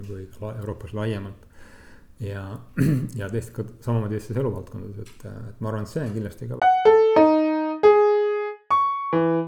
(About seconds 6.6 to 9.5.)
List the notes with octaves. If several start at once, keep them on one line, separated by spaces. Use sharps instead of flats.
F#5
A4
D#4
G#4
C#6
E3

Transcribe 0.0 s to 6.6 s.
kui ka Euroopas laiemalt ja, ja teist ka samamoodi teistes eluvaldkondades, et, et ma arvan, et see on kindlasti ka